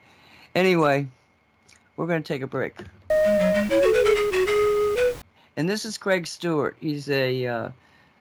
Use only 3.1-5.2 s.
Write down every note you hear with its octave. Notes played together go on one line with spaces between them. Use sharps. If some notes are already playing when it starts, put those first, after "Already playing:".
Already playing: D#5
G#3
F#3
G#3
E4 C#5
F#4 A4
B4
G#4 A4
G#4
F#4
G#4
B4